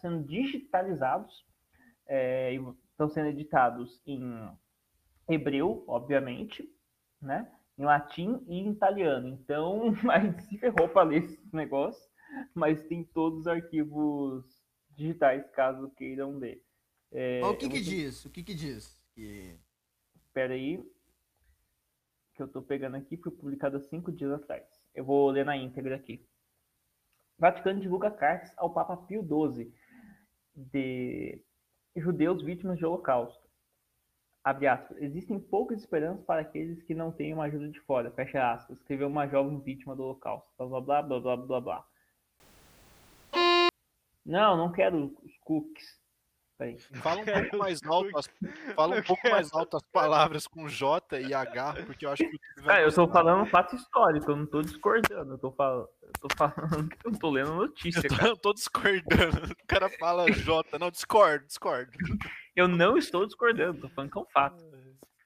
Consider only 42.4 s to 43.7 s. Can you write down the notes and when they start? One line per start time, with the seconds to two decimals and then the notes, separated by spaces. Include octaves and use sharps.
43.34 F4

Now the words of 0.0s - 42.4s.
sendo digitalizados, é, e estão sendo editados em hebreu, obviamente, né? em latim e em italiano. Então a gente se ferrou para ler esse negócio, mas tem todos os arquivos digitais caso queiram ler. É, o que que diz? O que que diz? Que... Espera aí, que eu tô pegando aqui, foi publicado há cinco dias atrás. Eu vou ler na íntegra aqui. Vaticano divulga cartas ao Papa Pio XII de judeus vítimas de holocausto. Abre aspas. Existem poucas esperanças para aqueles que não têm uma ajuda de fora. Fecha aspas. Escreveu uma jovem vítima do holocausto. Blá blá blá blá blá blá blá.